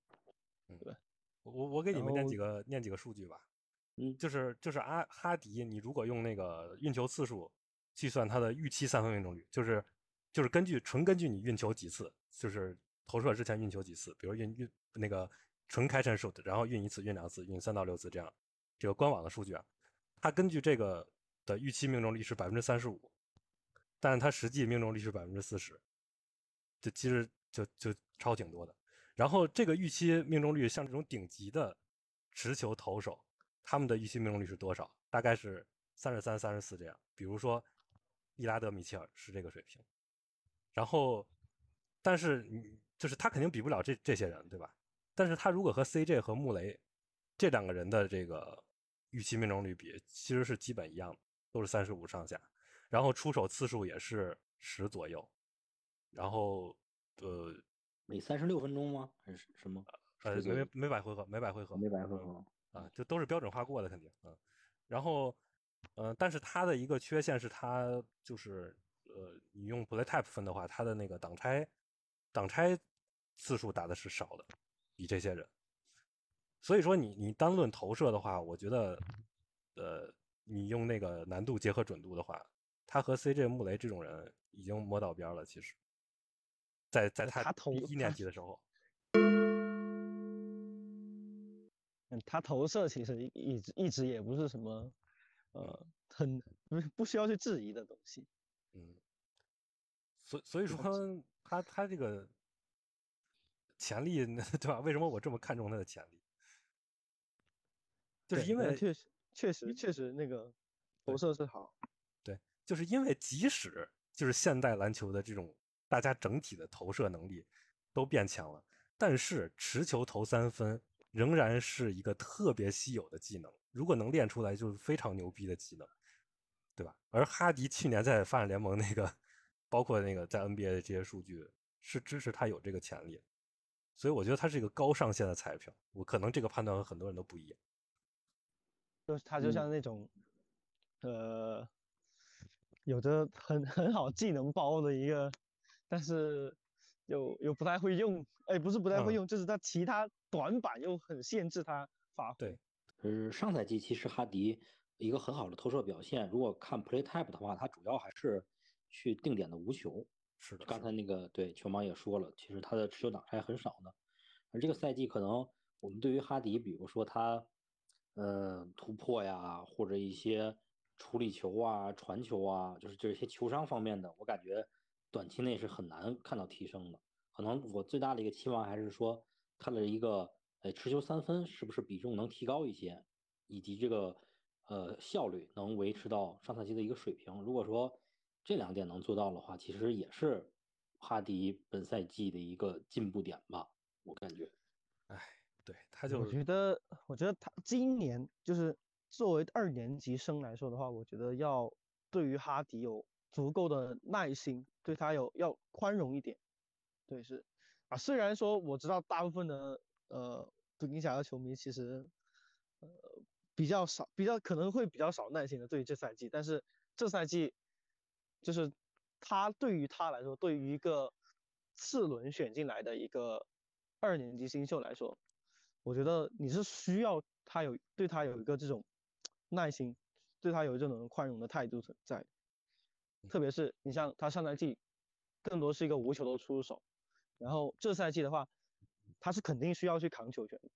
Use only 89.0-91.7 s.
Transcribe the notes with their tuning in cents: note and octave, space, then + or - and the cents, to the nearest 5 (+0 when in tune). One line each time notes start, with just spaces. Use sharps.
G#3 +0 F4 +0 A4 +5